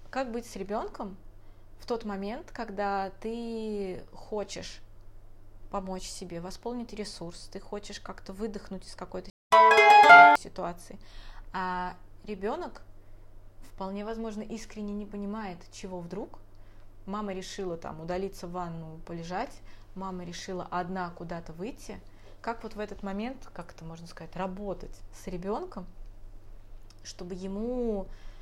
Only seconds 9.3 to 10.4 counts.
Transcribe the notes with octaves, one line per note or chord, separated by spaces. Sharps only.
A3 B5
G#5
G#4
G#5
D4
F5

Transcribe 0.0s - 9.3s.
Как быть с ребенком, в тот момент, когда ты хочешь помочь себе, восполнить ресурс, ты хочешь как-то выдохнуть из какой-то